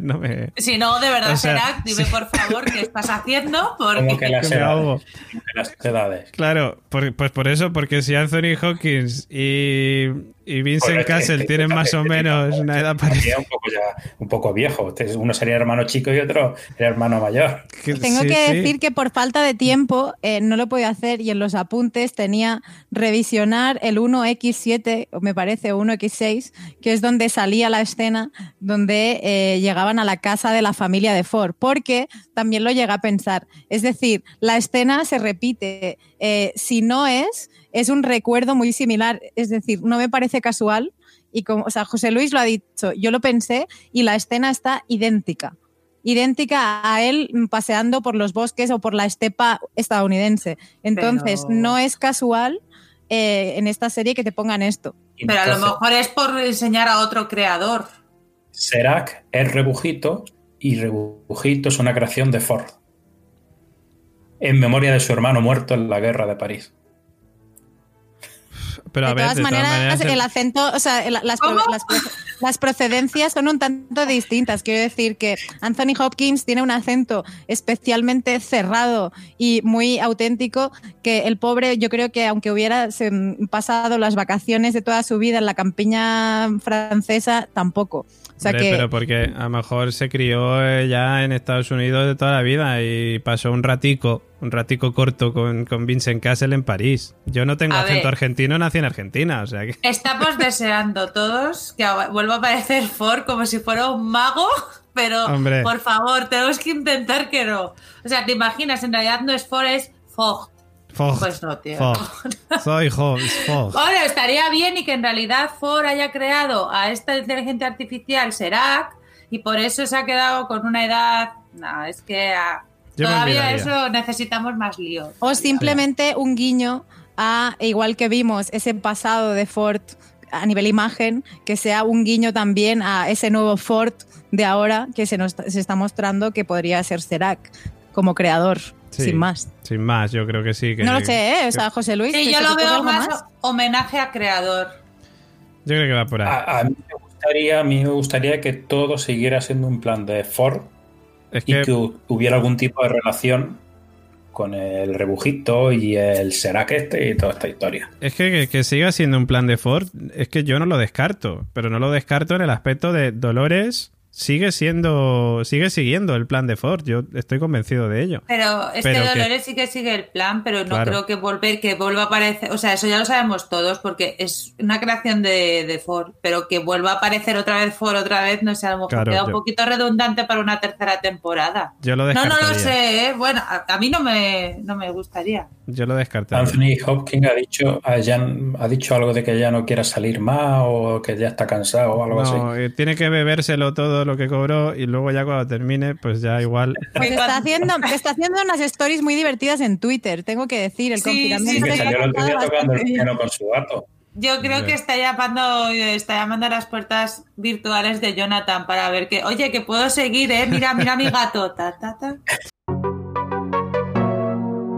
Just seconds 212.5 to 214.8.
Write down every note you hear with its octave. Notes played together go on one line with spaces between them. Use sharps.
F#2 C#3 F#3 F#4 A#4
G4 B4
B4 D5
G4 B4
A#4 C#5
B4 D5
A#2 F#3 A#3 C#5 E5